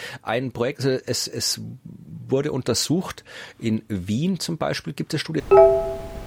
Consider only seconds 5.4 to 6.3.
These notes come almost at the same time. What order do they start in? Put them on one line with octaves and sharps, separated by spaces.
G4 G#5 E5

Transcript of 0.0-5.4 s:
ein Projekt, also es, es wurde untersucht. In Wien zum Beispiel gibt es Studien.